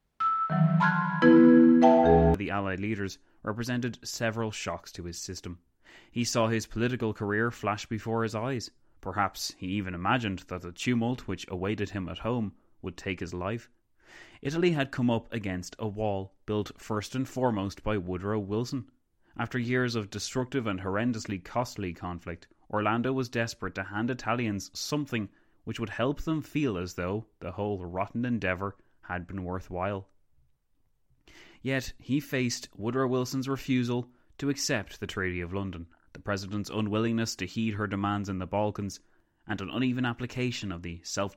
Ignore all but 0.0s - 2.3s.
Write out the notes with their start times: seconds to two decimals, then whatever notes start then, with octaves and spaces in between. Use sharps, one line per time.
0.20 E6
0.50 D#3 E3 F#3
0.80 A5 B5 C6 F6 F#6 G#6
1.22 B3 E4 B4 G#6
1.82 B4 E5 G5 A5
2.03 D2 E3 G#4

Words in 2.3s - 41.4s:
the Allied leaders represented several shocks to his system. He saw his political career flash before his eyes. Perhaps he even imagined that the tumult which awaited him at home would take his life. Italy had come up against a wall built first and foremost by Woodrow Wilson. After years of destructive and horrendously costly conflict, Orlando was desperate to hand Italians something which would help them feel as though the whole rotten endeavour had been worthwhile. Yet he faced Woodrow Wilson's refusal to accept the Treaty of London, the President's unwillingness to heed her demands in the Balkans, and an uneven application of the self